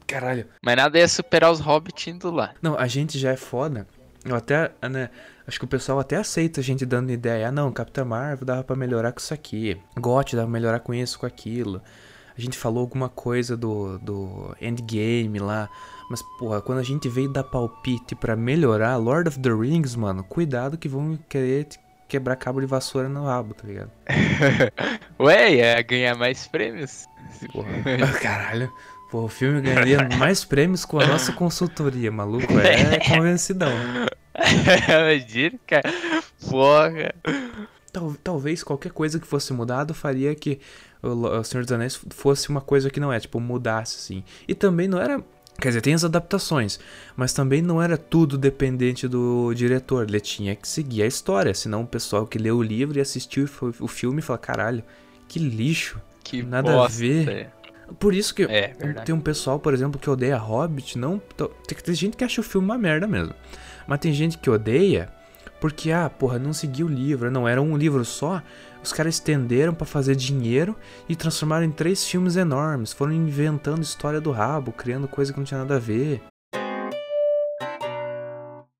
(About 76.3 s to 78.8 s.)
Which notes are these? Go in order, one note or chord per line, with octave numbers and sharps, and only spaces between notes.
G#3 B3 C4 F#4
D5
C4 D4 E4
B2 D4 A#5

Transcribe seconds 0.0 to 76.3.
Caralho. Mas nada ia superar os hobbits indo lá. Não, a gente já é foda. Eu até, né, acho que o pessoal até aceita a gente dando ideia. Ah, não, Capitã Marvel dava pra melhorar com isso aqui. GOT dava pra melhorar com isso, com aquilo. A gente falou alguma coisa do, do Endgame lá. Mas, porra, quando a gente veio dar palpite pra melhorar Lord of the Rings, mano, cuidado que vão querer quebrar cabo de vassoura no rabo, tá ligado? Ué, ia ganhar mais prêmios. Porra, caralho. Pô, o filme ganharia mais prêmios com a nossa consultoria, maluco. É convencidão. Imagina, cara. Porra. Tal- talvez qualquer coisa que fosse mudado faria que o, Senhor dos Anéis fosse uma coisa que não é, tipo, mudasse assim. E também não era. Quer dizer, tem as adaptações, mas também não era tudo dependente do diretor. Ele tinha que seguir a história, senão o pessoal que leu o livro e assistiu o filme fala: caralho, que lixo. Que Nada a bosta. ver. Por isso que É, tem um pessoal, por exemplo, que odeia Hobbit, não. Tem gente que acha o filme uma merda mesmo. Mas tem gente que odeia porque, ah, porra, não seguiu o livro. Não, era um livro só. Os caras estenderam pra fazer dinheiro e transformaram em três filmes enormes. Foram inventando história do rabo, criando coisa que não tinha nada a ver.